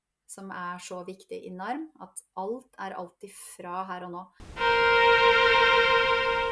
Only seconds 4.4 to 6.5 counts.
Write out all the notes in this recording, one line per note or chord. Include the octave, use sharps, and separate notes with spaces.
A#4 C5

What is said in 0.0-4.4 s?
som er så viktig i NARM, at alt er alltid fra her og nå.